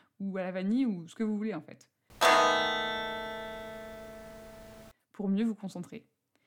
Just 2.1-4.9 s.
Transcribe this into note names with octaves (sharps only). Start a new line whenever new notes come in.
D#3 G#3 A3 B3